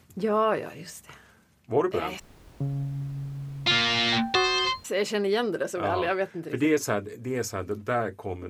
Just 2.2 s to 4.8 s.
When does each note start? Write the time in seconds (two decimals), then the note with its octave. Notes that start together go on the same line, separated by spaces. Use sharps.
2.60 C#3
3.68 A#3 F4
4.13 G5
4.35 F#4 C5 D#6 A6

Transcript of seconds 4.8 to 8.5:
Jag, känner igen det där så väl. Ja, Jag vet inte För det är så här, det är så här, där kommer,